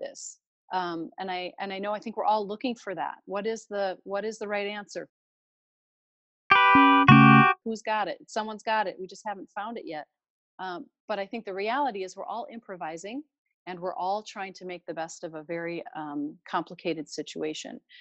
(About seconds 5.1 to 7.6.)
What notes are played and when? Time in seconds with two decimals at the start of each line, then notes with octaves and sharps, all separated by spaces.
6.51 G4 B4
6.75 C#4
7.08 C#3 A3 C#4 F#4 G4